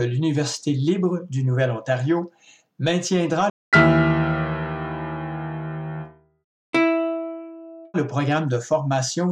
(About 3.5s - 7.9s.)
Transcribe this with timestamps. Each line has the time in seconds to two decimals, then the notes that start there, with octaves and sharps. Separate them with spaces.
3.73 D#2 E3 E5 F6 B6
6.74 E4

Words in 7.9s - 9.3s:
le programme de formation